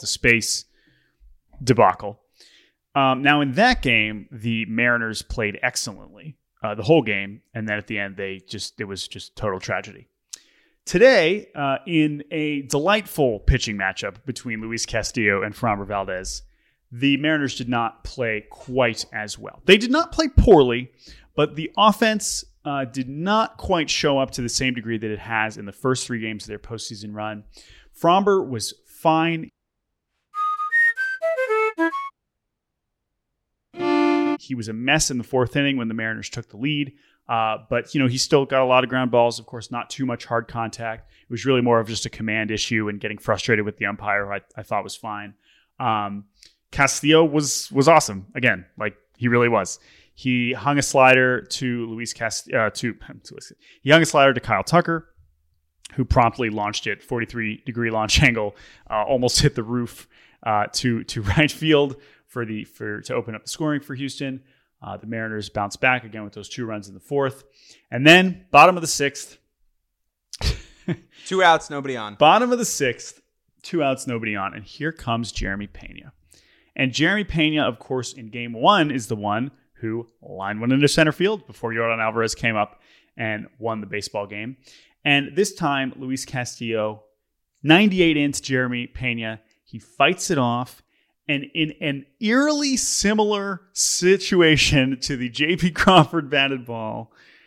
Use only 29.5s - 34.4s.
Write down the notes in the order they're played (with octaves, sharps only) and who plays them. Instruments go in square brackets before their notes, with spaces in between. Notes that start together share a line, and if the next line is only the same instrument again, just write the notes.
[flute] D#6
D#6
A#6
G6
E5
C5
A4
E4
C#6
[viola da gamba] D4 F4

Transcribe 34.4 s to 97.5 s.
He was a mess in the fourth inning when the Mariners took the lead. Uh, but you know he still got a lot of ground balls. Of course, not too much hard contact. It was really more of just a command issue and getting frustrated with the umpire. I, I thought was fine. Um, Castillo was was awesome again. Like he really was. He hung a slider to Luis Cast uh, to, to he hung a slider to Kyle Tucker, who promptly launched it 43 degree launch angle, uh, almost hit the roof uh, to to right field for the for to open up the scoring for Houston. Uh, the Mariners bounce back again with those two runs in the fourth, and then bottom of the sixth, Two outs, nobody on. bottom of the sixth, two outs, nobody on, and here comes Jeremy Pena. And Jeremy Pena, of course, in game one is the one who lined one into center field before Yordan Alvarez came up and won the baseball game. And this time, Luis Castillo, 98 inch Jeremy Pena, he fights it off. And in an eerily similar situation to the JP Crawford batted ball